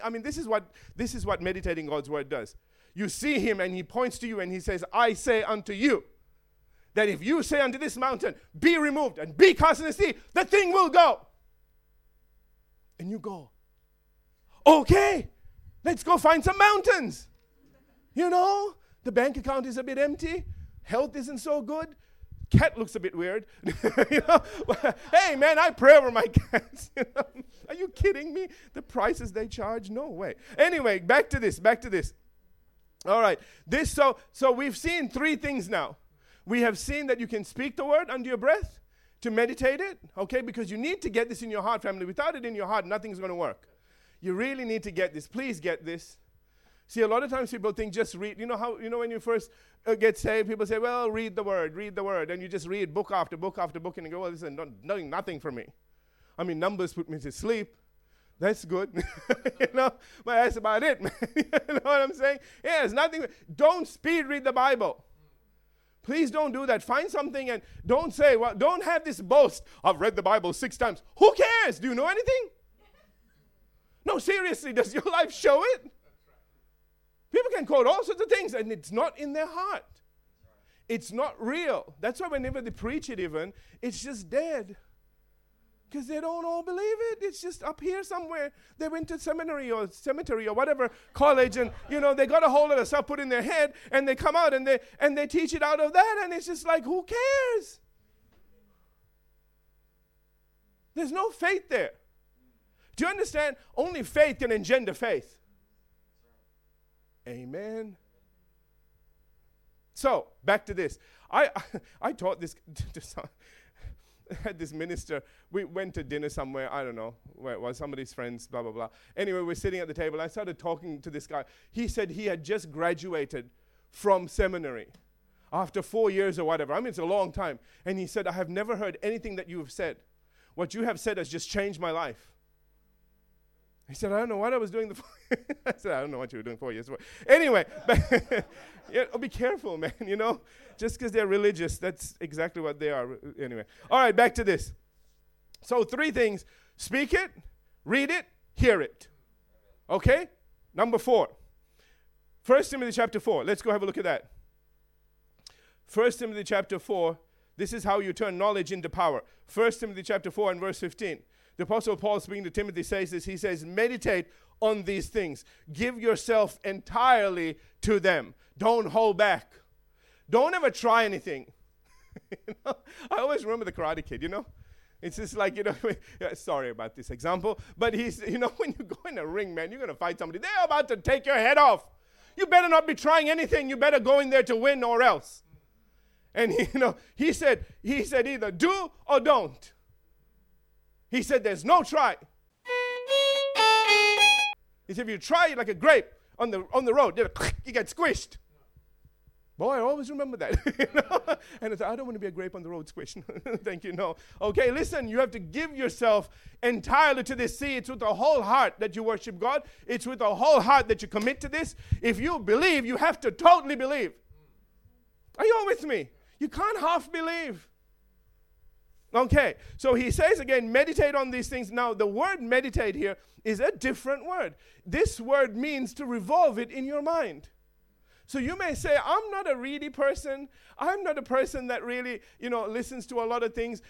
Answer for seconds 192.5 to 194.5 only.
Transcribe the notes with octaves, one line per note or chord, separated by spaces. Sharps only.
B4
C#5
A4
G#4
G#5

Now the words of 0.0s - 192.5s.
I mean, this is what this is what meditating God's word does. You see him and he points to you and he says, I say unto you that if you say unto this mountain, be removed and be cast in the sea, the thing will go. And you go, okay, let's go find some mountains. You know, the bank account is a bit empty, health isn't so good. Cat looks a bit weird. you know? hey man, I pray over my cats. Are you kidding me? The prices they charge? No way. Anyway, back to this. Back to this. All right. This so so we've seen three things now. We have seen that you can speak the word under your breath to meditate it, okay? Because you need to get this in your heart, family. Without it in your heart, nothing's going to work. You really need to get this. Please get this. See, a lot of times people think just read. You know how, you know, when you first uh, get saved, people say, well, read the word, read the word. And you just read book after book after book and you go, well, this is doing nothing for me. I mean, numbers put me to sleep. That's good. you know, but that's about it, man. you know what I'm saying? Yeah, it's nothing. Don't speed read the Bible. Please don't do that. Find something and don't say, well, don't have this boast. I've read the Bible six times. Who cares? Do you know anything? No, seriously, does your life show it? People can quote all sorts of things and it's not in their heart. It's not real. That's why whenever they preach it, even, it's just dead. Because they don't all believe it. It's just up here somewhere. They went to seminary or cemetery or whatever college, and you know they got a lot of stuff put in their head, and they come out and they and they teach it out of that, and it's just like, who cares? There's no faith there. Do you understand? Only faith can engender faith. Amen. So back to this. I I, taught this to some, had this minister. We went to dinner somewhere. I don't know where it was. Somebody's friends. Blah blah blah. Anyway, we're sitting at the table. I started talking to this guy. He said he had just graduated from seminary after four years or whatever. I mean, it's a long time. And he said, I have never heard anything that you have said. What you have said has just changed my life. He said, I don't know what I was doing. The I said, I don't know what you were doing four years. ago. Anyway, yeah, oh, be careful, man. You know, just because they're religious, that's exactly what they are. Anyway, all right, back to this. So, three things speak it, read it, hear it. Okay? Number four. First Timothy chapter 4. Let's go have a look at that. First Timothy chapter 4. This is how you turn knowledge into power. First Timothy chapter 4 and verse 15. The Apostle Paul, speaking to Timothy, says this. He says, Meditate on these things, give yourself entirely to them. Don't hold back. Don't ever try anything. you know? I always remember the Karate Kid, you know? It's just like, you know, sorry about this example, but he's, you know, when you go in a ring, man, you're going to fight somebody. They're about to take your head off. You better not be trying anything. You better go in there to win or else. And, he, you know, he said, he said either do or don't. He said, There's no try.